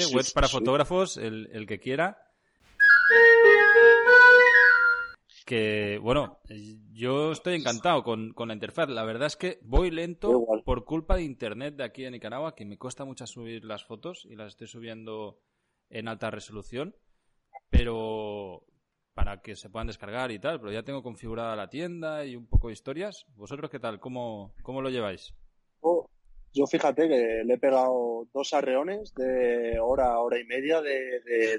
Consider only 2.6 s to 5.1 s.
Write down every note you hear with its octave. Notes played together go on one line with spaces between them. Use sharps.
G#6
F6
F#6
G#6
A#4 A#6
G#4 A#6
G#6
A#4
B4 F#6
B6
A#6
G#6
F#6
F6